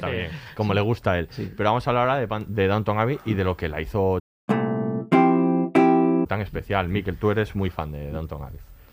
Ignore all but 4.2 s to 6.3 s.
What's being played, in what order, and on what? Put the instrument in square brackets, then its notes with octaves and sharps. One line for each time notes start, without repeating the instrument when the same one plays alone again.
[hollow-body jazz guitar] C2 A#2 A3
F3 C4 E4 G4
F3 C4 E4 G4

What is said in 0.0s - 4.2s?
También, como le gusta a él. Pero vamos a hablar ahora de, de Downton Abbey y de lo que la hizo